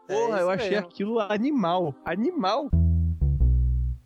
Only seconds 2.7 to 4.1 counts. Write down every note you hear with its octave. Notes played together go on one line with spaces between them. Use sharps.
E2
C#2
B1